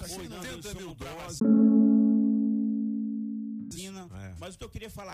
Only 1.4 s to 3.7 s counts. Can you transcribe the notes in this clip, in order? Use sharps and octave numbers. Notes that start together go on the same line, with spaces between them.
A3 C#4